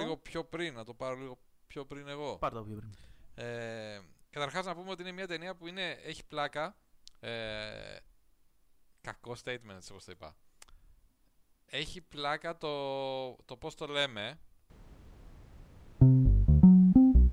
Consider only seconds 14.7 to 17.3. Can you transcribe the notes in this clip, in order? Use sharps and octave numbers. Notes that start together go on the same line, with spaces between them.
C3
G1
D2
F#3
C4
B1